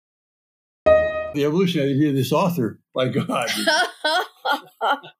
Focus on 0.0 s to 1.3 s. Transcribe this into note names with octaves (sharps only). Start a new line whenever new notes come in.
D#5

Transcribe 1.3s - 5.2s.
the evolution of the idea of this author by God.